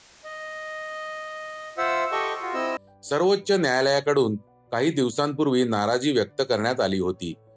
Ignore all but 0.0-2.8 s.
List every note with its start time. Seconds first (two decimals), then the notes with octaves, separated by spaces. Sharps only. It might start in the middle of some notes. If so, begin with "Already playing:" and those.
0.24 D#5
1.78 F4 C5 E5 F#5 E6
2.12 G4 A4 D#5 G5 C#6
2.42 F4 F#4
2.54 C4 E4 D#5 E6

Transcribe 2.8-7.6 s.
सर्वोच्च न्यायालयाकडून काही दिवसांपूर्वी नाराजी व्यक्त करण्यात आली होती.